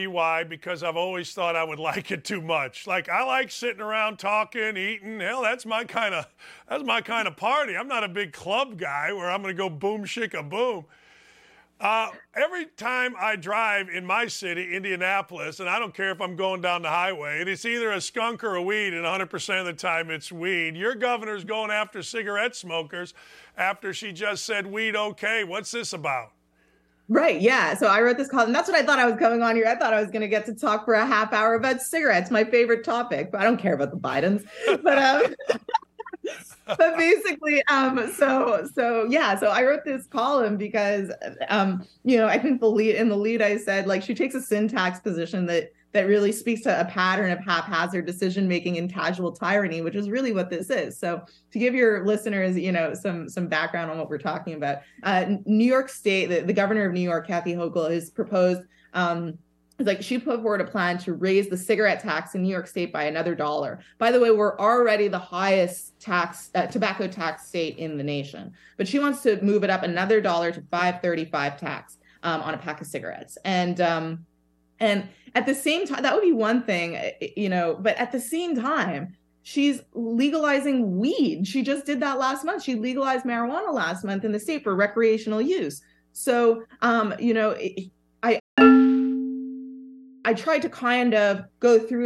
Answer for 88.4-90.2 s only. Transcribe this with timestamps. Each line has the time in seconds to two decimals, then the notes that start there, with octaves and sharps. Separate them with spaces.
88.58 C4 A4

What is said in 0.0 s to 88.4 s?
you why, because I've always thought I would like it too much. Like, I like sitting around talking, eating. Hell, that's my kind of that's my kind of party. I'm not a big club guy where I'm to go boom shika boom. Uh, every time I drive in my city, Indianapolis, and I don't care if I'm going down the highway, it's either a skunk or a weed, and 100% of the time it's weed. Your governor's going after cigarette smokers after she just said weed okay. What's this about? Right. Yeah. So I wrote this column. That's what I thought I was going on here. I thought I was going to get to talk for a half hour about cigarettes, my favorite topic. But I don't care about the Bidens. But um, but basically, um, so so yeah. So I wrote this column because um, you know, I think the lead in the lead I said like she takes a sin tax position that that really speaks to a pattern of haphazard decision making and casual tyranny, which is really what this is. So, to give your listeners, you know, some some background on what we're talking about, uh, New York State, the, the governor of New York, Kathy Hochul, has proposed. Um, like she put forward a plan to raise the cigarette tax in New York State by another dollar. By the way, we're already the highest tax uh, tobacco tax state in the nation, but she wants to move it up another dollar to 535 tax um, on a pack of cigarettes. And um, and at the same time, that would be one thing, eh, eh, you know, but at the same time, she's legalizing weed. She just did that last month. She legalized marijuana last month in the state for recreational use. So, um, you know, I,